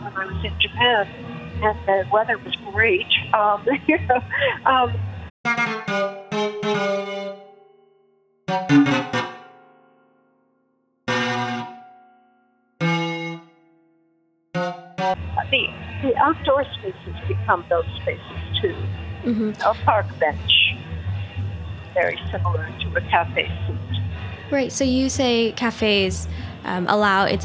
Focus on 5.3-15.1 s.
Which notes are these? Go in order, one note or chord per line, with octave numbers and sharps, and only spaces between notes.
A#3
A#3
A3
G3
G#3
G#3
G3
F#3
C#3
C3
B2
A#2
A#2
E3
F3
F#3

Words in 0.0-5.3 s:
when I was in Japan and the weather was great. Um, you know, um,